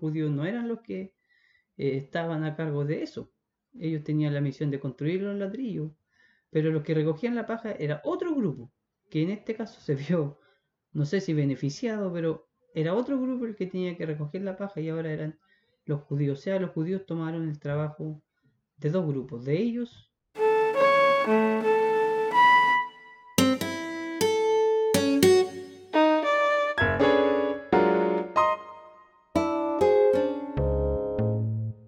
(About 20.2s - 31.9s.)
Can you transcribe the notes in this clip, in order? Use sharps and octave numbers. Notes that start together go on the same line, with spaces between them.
A4
C#5
A3
A4
B5
C4
E4
A4
C#4
F#4
D#4
D5
F#1 E5 G#6
C#4 D4 G#4 A4 B4 C#5
F#3 G#3 D4 F4 F#4 A#4
D#5 A#5 C6 D#6
D4 E4
F#4 G#4 C5
C#4 D4
C#2 G#2
A2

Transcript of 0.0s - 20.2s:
judíos no eran los que eh, estaban a cargo de eso. Ellos tenían la misión de construir los ladrillos, pero los que recogían la paja era otro grupo, que en este caso se vio, no sé si beneficiado, pero era otro grupo el que tenía que recoger la paja y ahora eran los judíos. O sea, los judíos tomaron el trabajo de dos grupos, de ellos